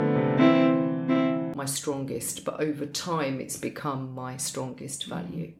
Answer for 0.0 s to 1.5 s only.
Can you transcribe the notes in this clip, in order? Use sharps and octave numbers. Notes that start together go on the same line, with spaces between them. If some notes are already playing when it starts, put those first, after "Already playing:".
Already playing: D3 F3 A3 B3 C4
C3
E3 C4 E4
C4 E4